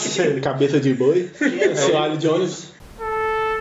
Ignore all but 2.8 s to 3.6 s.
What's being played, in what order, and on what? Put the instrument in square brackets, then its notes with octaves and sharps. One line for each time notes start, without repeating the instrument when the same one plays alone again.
[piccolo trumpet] A4